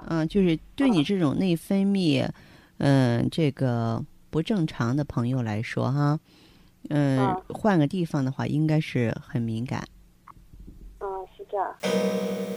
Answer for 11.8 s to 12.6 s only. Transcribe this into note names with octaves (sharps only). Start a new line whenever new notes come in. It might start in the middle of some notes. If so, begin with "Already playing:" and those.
C2 A#2 F#3 B3 D#4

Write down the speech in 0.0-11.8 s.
嗯，就是对你这种内分泌，嗯，这个不正常的朋友来说，哈，嗯，换个地方的话，应该是很敏感。嗯，是这样。